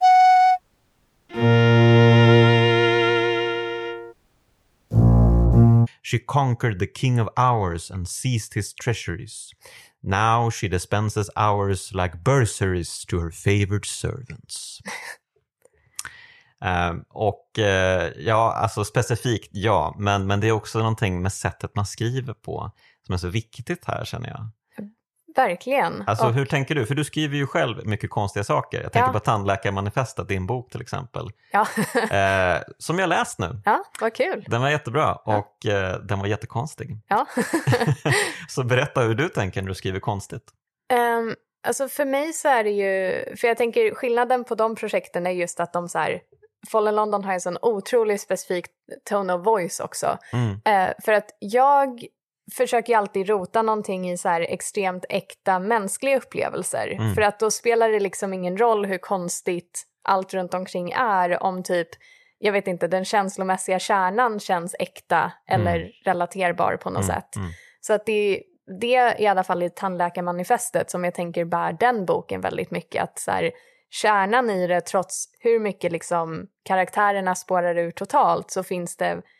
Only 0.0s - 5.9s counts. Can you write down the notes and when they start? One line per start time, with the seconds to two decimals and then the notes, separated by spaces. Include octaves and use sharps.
0.02 F#5
1.36 A#2 F4 A#4
4.92 A#1
5.53 A#2